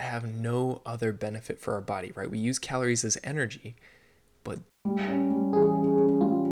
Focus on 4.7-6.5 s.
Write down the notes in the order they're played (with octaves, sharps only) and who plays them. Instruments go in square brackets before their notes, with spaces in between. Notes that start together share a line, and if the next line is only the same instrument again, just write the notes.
[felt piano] G3
C#4
G3
[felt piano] E3 [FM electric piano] G#4
[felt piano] C#4
C#4
[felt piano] G3 [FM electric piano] F4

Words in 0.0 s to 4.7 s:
have no other benefit for our body, right? We use calories as energy, but